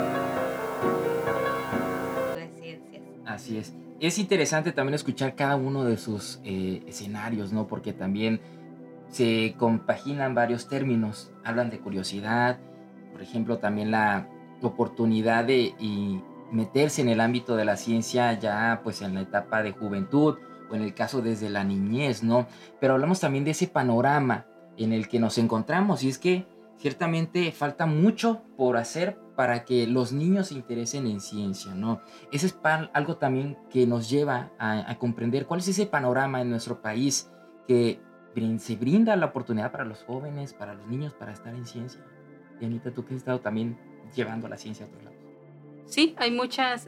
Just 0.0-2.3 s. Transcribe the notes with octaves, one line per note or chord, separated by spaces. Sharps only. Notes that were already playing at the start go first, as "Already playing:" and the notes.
Already playing: C2 C3 D#3 F#3 A#4 D#5 F5
C#5
C2 C5
A4
C3 D#3 F#3 F#4
A#4
C2 C#5
C5
C#5
C3 D#3 F#3
C5